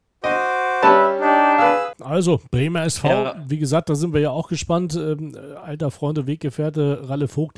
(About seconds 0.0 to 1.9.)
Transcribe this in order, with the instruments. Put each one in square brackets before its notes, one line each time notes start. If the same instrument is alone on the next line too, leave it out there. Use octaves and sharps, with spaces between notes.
[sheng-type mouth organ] F#4 C5 D6 [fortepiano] D#5
[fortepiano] G3 C#4 A5 [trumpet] B4 [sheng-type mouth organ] E5
[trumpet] D4 [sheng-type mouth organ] D#4 G4
[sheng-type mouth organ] G#4 E6 [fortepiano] B4 F5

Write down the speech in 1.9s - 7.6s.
also Bremer SV, ja. wie gesagt, da sind wir ja auch gespannt. Ähm, alter Freund und Weggefährte Ralle Vogt,